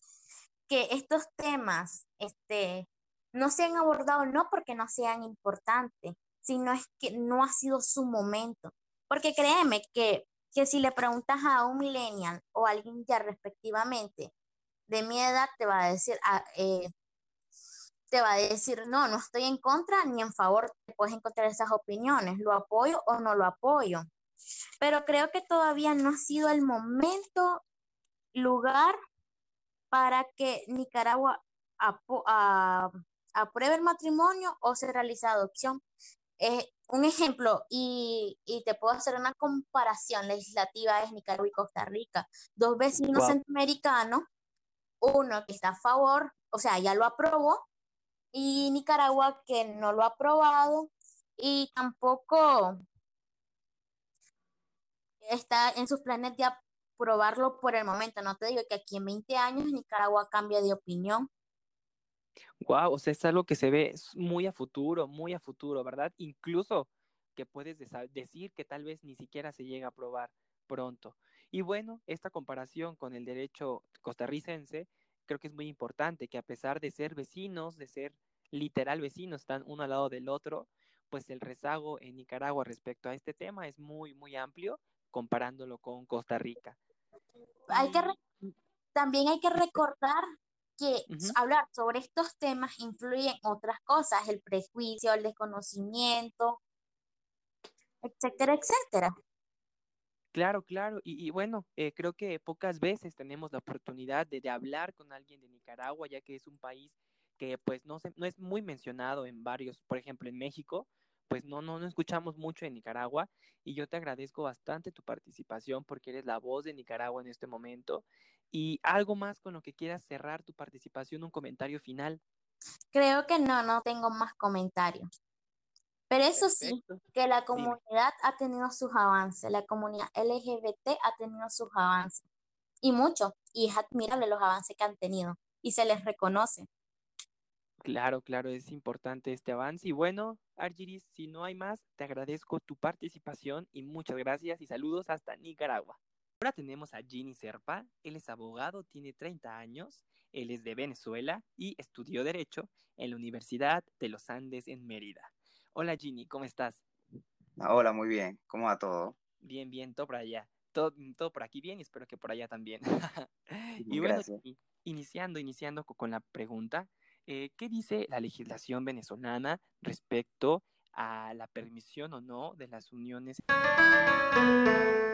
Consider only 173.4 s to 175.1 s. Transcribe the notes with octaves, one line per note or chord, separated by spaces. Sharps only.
C#4
D4
E4
D4
C#4
C#4
B3
A3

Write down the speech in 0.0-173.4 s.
que estos temas, este, no se han abordado no porque no sean importantes, sino es que no ha sido su momento. Porque créeme que, que si le preguntas a un millennial o a alguien ya respectivamente de mi edad, te va a decir, ah, eh, te va a decir, no, no estoy en contra ni en favor, te puedes encontrar esas opiniones, lo apoyo o no lo apoyo. Pero creo que todavía no ha sido el momento, lugar para que Nicaragua apruebe el matrimonio o se realice adopción. Eh, un ejemplo, y, y te puedo hacer una comparación legislativa, es Nicaragua y Costa Rica, dos vecinos Wow. centroamericanos, uno que está a favor, o sea, ya lo aprobó, y Nicaragua que no lo ha aprobado y tampoco está en sus planes de aprobarlo por el momento. No te digo que aquí en 20 años Nicaragua cambia de opinión. Wow, o sea, es algo que se ve muy a futuro, muy a futuro, ¿verdad? Incluso que puedes decir que tal vez ni siquiera se llega a aprobar pronto. Y bueno, esta comparación con el derecho costarricense creo que es muy importante, que a pesar de ser vecinos, de ser literal vecinos, están uno al lado del otro, pues el rezago en Nicaragua respecto a este tema es muy, muy amplio comparándolo con Costa Rica. Hay que re- también hay que recordar que hablar sobre estos temas influye en otras cosas, el prejuicio, el desconocimiento, etcétera, etcétera. Claro, claro. Y, y bueno, eh, creo que pocas veces tenemos la oportunidad de, hablar con alguien de Nicaragua, ya que es un país que pues no se, no es muy mencionado en varios, por ejemplo, en México, pues no, no, no escuchamos mucho de Nicaragua y yo te agradezco bastante tu participación porque eres la voz de Nicaragua en este momento. Y algo más con lo que quieras cerrar tu participación, un comentario final. Creo que no, no tengo más comentarios. Pero eso sí, que la comunidad ha tenido sus avances, la comunidad LGBT ha tenido sus avances, y mucho, y es admirable los avances que han tenido, y se les reconoce. Claro, claro, es importante este avance. Y bueno, Argiris, si no hay más, te agradezco tu participación y muchas gracias y saludos hasta Nicaragua. Ahora tenemos a Ginny Serpa, él es abogado, tiene 30 años, él es de Venezuela y estudió Derecho en la Universidad de los Andes en Mérida. Hola Ginny, ¿cómo estás? Hola, muy bien. ¿Cómo va todo? Bien, bien, todo por allá. Todo, todo por aquí bien y espero que por allá también. Y bueno. Ginny, iniciando, iniciando co- con la pregunta, eh, ¿qué dice la legislación venezolana respecto a la permisión o no de las uniones